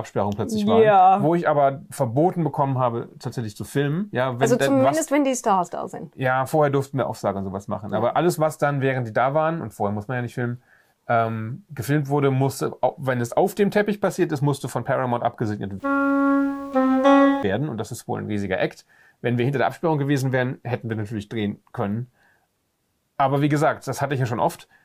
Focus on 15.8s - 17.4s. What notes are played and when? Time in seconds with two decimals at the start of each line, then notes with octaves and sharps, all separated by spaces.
15.84 C#4
16.75 C4
17.04 C#4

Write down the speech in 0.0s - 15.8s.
Absperrung plötzlich waren. Ja. Wo ich aber verboten bekommen habe, tatsächlich zu filmen. Ja, wenn Also zumindest, was, wenn die Stars da sind. ja, vorher durften wir Aufsager und sowas machen. Aber alles, was dann, während die da waren, und vorher muss man ja nicht filmen, ähm, gefilmt wurde, musste, wenn es auf dem Teppich passiert ist, musste von Paramount abgesegnet